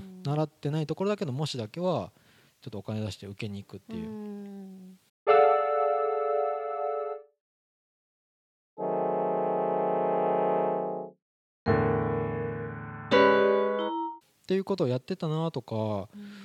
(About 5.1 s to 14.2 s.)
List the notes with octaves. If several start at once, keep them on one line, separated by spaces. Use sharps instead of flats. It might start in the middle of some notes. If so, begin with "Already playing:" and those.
G#4 A4 D5 F5 F#5 E6
D#3 F#3 A3 C4 G#4
E2 A2 D3 A#4
G#3 C#4 G4 B4 D5
E4 A#5